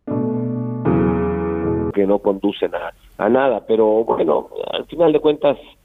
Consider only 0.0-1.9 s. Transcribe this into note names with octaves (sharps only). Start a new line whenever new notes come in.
B2 A3 D4
E2 C#3 F#3
E2 B2 G#3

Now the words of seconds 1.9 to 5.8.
Que no conducen a, nada, pero bueno, al final de cuentas,